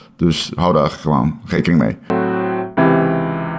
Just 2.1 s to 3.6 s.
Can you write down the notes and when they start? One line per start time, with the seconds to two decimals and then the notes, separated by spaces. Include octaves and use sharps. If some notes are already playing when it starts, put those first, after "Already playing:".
Already playing: A2 F#3 A3 C4 F#4
2.77 C#2 C3 E3